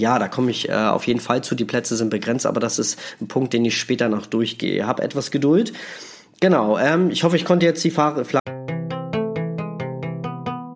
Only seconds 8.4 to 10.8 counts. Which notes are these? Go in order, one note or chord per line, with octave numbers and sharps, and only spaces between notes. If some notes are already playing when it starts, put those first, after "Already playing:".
C3
E3
C4
A3
E3
G#3
C3
E3
B3
B3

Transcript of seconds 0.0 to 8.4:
Ja, da komme ich äh, auf jeden Fall zu, die Plätze sind begrenzt, aber das ist ein Punkt, den ich später noch durchgehe. Hab etwas Geduld. Genau, ähm, ich hoffe, ich konnte jetzt die, Frage,